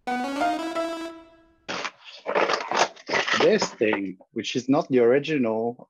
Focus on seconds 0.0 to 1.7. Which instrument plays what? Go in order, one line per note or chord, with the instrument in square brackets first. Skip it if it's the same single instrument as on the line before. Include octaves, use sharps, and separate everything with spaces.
[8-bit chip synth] B3 [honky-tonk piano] F#5
[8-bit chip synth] C#4
D4
[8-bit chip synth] D#4 [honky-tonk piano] F5
[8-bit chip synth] E4
[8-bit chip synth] E4 [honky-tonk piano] E5